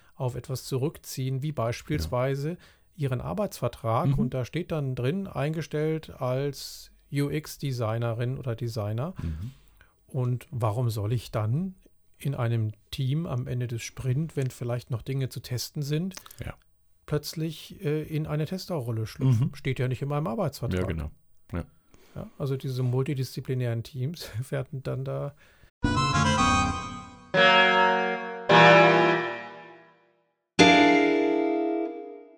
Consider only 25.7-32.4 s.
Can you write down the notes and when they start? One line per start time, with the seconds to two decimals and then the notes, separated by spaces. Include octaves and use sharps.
25.84 F#1 A#2 D4 B4
25.97 C#3 C6 E6
26.13 F2 D3 A3 C#4 F4
26.25 C5 B5
26.38 D1 F#2 B3 G5 C#6 D#6
27.34 F#3 A#3
28.49 A#2 E3 G3
30.59 D4 E4 G#4 A#4 F5